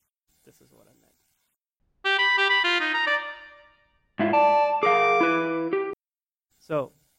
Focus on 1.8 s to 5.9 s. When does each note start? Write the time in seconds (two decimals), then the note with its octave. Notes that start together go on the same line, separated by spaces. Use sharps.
2.05 G4
2.19 B5
2.38 G4
2.50 B5
2.64 F4
2.80 D#4
2.94 A#5
3.07 D5
4.19 G#2 E4 F4
4.33 D5 A5
4.83 G#4 A#4 F5 D6
5.21 E4 B4
5.73 G4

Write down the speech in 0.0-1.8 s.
This is what I meant.